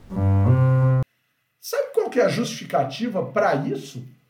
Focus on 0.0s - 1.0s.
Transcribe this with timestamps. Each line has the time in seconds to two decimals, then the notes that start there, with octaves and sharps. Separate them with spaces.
0.12 G2
0.48 C3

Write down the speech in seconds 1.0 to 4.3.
Sabe qual que é a justificativa para isso?